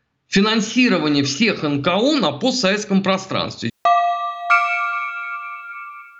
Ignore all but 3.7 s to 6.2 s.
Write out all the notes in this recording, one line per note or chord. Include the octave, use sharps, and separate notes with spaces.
F5 D6
D6 F6 C#7 D7 E7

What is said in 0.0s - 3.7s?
Финансирование всех НКО на постсоветском пространстве.